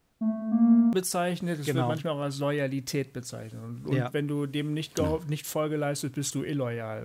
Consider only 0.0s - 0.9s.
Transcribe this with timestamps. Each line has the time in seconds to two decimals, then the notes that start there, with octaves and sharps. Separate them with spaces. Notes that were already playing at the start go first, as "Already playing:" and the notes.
0.21 A3
0.52 A#3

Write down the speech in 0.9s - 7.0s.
bezeichnet, es genau. wird manchmal auch als Loyalität bezeichnet. Und, und ja. wenn du dem nicht, nicht Folge leistest, bist du illoyal.